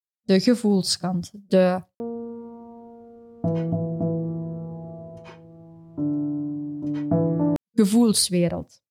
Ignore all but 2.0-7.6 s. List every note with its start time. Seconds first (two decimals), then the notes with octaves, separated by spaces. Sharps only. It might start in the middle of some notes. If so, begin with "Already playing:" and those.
Already playing: A#3
3.44 E3
3.72 E3
4.00 E3
5.98 D3
6.82 D3
7.11 E3
7.39 D4